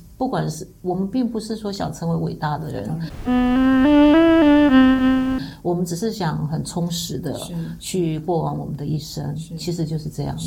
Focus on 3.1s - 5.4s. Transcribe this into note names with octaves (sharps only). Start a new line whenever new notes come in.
B3
C4
D4
E4
D4
C4
C4